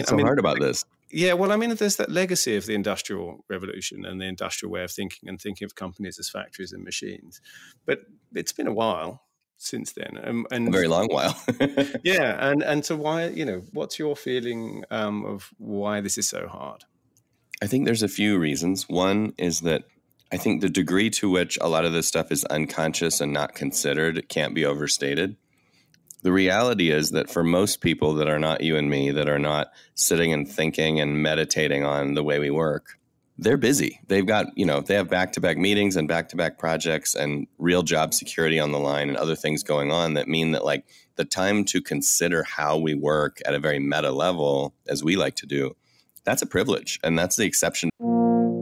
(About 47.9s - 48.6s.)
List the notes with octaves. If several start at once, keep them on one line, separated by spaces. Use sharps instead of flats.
A#2 F3 A#3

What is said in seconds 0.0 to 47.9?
so I mean, hard about this? Yeah, well, I mean, there's that legacy of the industrial revolution and the industrial way of thinking and thinking of companies as factories and machines. But it's been a while since then, um, and a very long while. yeah, and and so why, you know, what's your feeling um, of why this is so hard? I think there's a few reasons. One is that I think the degree to which a lot of this stuff is unconscious and not considered can't be overstated the reality is that for most people that are not you and me, that are not sitting and thinking and meditating on the way we work, they're busy. They've got, you know, they have back to back meetings and back to back projects and real job security on the line and other things going on that mean that, like, the time to consider how we work at a very meta level, as we like to do, that's a privilege. And that's the exception